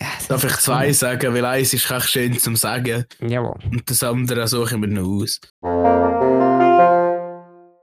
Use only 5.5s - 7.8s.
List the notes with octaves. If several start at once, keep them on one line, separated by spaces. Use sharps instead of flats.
F2
A#3
A#3
C3
F4
F4
F3